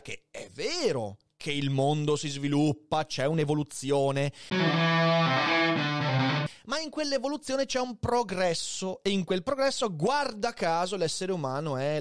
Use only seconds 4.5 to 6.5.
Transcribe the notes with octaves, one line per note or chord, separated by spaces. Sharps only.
F#3
E3
D3
E3
C3
D3
E3
D3
D3
C3
C3
D3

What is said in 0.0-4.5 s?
che è vero che il mondo si sviluppa, c'è un'evoluzione,